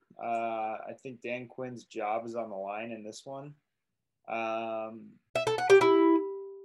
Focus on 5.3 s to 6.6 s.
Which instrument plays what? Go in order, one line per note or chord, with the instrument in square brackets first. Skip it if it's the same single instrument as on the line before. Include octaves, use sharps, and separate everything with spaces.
[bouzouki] E5
A4
F#5
G4
E4